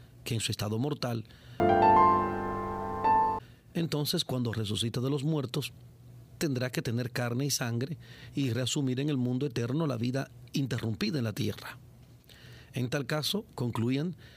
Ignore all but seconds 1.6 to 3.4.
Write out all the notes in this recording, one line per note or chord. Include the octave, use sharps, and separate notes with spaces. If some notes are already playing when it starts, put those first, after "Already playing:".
Already playing: G2 F3 A3 F5
G5
A5
C6
A5